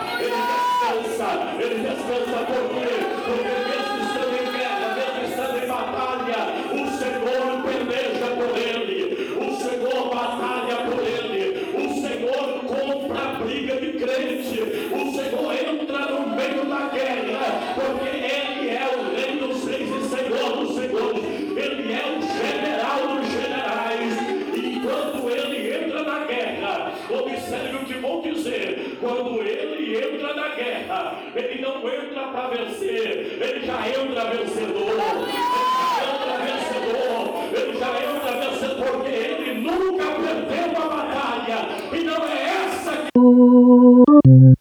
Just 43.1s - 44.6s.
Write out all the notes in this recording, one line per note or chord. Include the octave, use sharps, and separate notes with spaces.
B3
D4
C3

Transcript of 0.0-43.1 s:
ele descansa, ele descansa por quê? Porque mesmo estando em guerra, mesmo estando em batalha, o Senhor peleja por ele, o Senhor batalha por ele. Senhor compra a briga de crente, o Senhor entra no meio da guerra, porque ele é o rei dos reis e senhor dos senhores, ele é o general dos generais, e enquanto ele entra na guerra, observe o que vou dizer, quando ele entra na guerra, ele não entra para vencer, ele já entra vencedor,